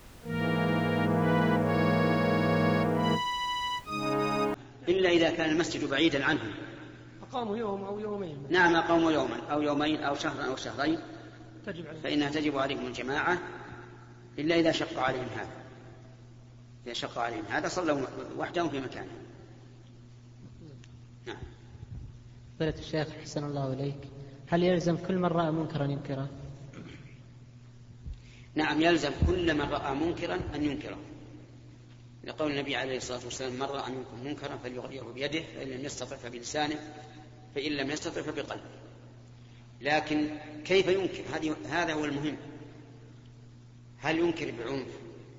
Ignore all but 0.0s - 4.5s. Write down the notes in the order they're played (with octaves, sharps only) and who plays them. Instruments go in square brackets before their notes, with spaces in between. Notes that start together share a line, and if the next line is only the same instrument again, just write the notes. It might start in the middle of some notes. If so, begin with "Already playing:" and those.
[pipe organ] G#2 E3 A#3 A#4
B4
C#5
B5
C#3 G#3 D#4 D#6
D#6